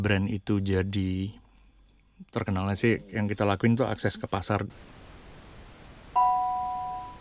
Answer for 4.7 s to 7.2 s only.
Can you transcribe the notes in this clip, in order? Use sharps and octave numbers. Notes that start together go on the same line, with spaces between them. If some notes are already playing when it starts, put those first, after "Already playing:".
F#5 B5